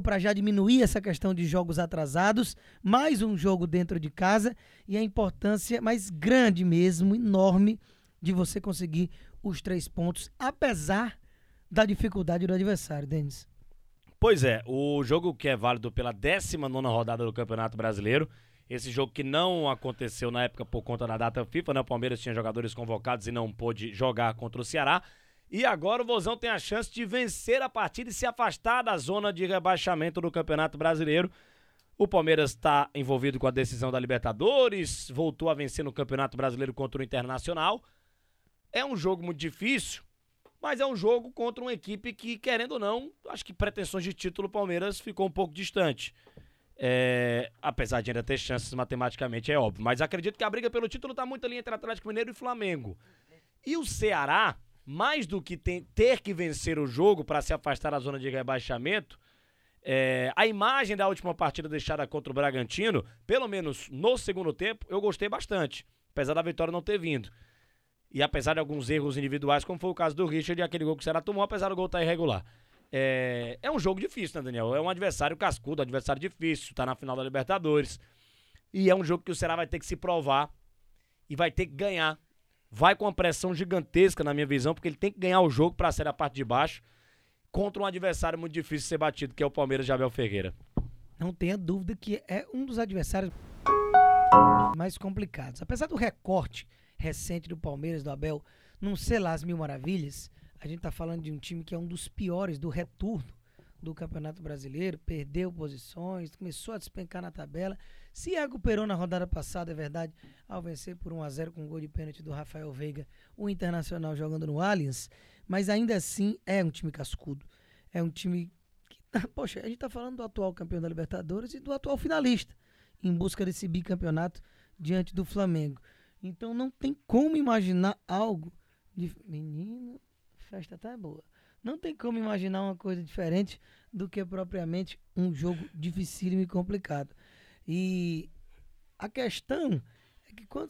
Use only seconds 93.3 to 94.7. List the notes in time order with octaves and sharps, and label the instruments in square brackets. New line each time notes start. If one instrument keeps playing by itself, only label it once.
[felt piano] G#4 C#6
[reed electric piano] F#5
[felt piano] E1 A#1 E6 [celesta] B5 C#6